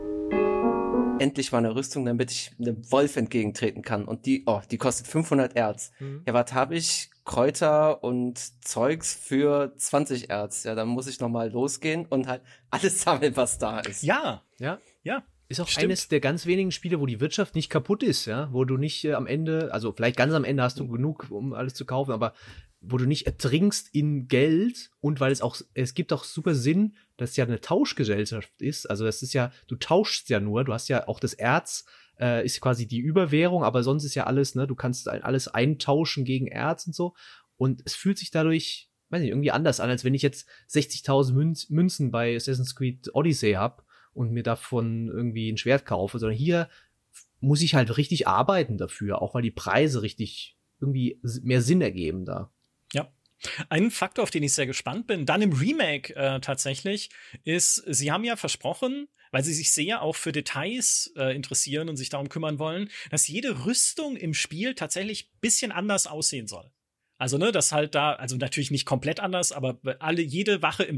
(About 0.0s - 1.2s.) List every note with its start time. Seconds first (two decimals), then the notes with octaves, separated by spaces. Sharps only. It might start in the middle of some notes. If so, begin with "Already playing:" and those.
Already playing: D#4 G#4 D5
0.31 G#3 F#4 D5 G#5
0.62 A#3
0.93 B3